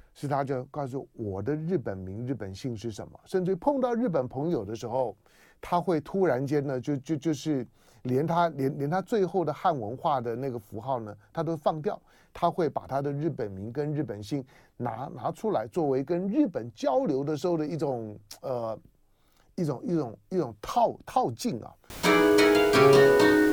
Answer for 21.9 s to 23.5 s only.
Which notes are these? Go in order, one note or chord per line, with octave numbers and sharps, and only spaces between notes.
B3 D#4 E4 G#4 D5 F#5
E4 A#4 B4 D#5 F#5 G#5
F5
C#3 C#4 E4 G4
B3 F#4
D#4 F#4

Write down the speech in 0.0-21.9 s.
是他就告诉我的日本名、日本姓是什么。甚至碰到日本朋友的时候，他会突然间呢，就就就是连他连连他最后的汉文化的那个符号呢，他都放掉。他会把他的日本名跟日本姓拿拿出来，作为跟日本交流的时候的一种呃一种一种一种套套近啊，